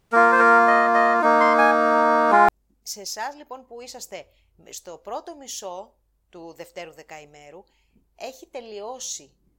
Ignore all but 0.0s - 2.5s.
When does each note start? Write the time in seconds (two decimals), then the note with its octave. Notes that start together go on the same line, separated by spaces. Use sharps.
0.12 A#3 F4 A#4
0.32 C5
0.39 A#4
0.67 D#5
0.94 D#5
1.22 A#3 D#4
1.40 C6
1.58 G#5
2.31 G#3 F4